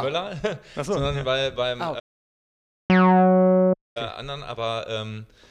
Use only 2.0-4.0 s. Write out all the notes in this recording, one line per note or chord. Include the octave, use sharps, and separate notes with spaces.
F#3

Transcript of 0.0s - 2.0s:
Möller, so. sondern bei, beim Ah, okay.